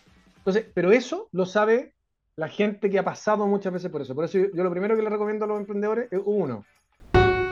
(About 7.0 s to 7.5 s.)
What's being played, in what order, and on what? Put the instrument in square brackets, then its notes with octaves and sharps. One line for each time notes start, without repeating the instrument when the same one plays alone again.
[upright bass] G#2 [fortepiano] F#4